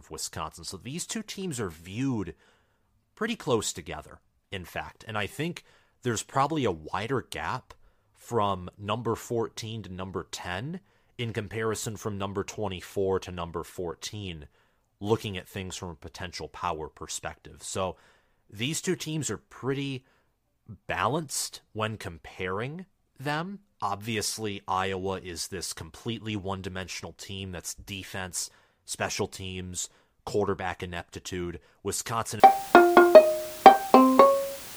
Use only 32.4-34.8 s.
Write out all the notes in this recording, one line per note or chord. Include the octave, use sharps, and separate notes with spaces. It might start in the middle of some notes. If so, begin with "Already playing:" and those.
G5
F4
F4
D#5
G5
C4
C#5